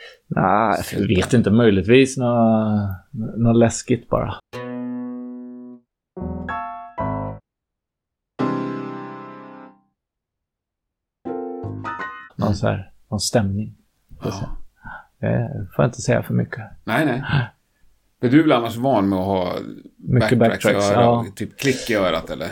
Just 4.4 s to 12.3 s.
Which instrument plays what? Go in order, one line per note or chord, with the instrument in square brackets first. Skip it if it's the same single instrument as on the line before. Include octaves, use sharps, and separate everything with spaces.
[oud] B2 B3
[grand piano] E1 F#3
F5 A5 C#6 E6 G#6
G#1 C4 E5 B5
[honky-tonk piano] C3 E3 G3 G#3 D4 G#4
[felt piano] C4 F4 A4 A#4
G#1
A#5 D#6 E6 F#6 A6
C6 F#6 A#6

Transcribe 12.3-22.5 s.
Någon, så här, någon stämning. Ja. Det får jag inte säga för mycket. Nej, nej. Men du är väl annars van med att ha Mycket backtracks, örat, ja. Typ klick i örat eller?